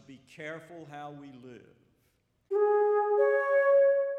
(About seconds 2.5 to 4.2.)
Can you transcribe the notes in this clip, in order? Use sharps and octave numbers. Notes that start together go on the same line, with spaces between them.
G4
G#4
C#5